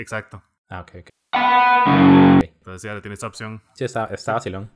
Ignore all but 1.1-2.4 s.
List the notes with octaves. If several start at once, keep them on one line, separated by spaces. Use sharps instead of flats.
F#5 B5
F#2 C#3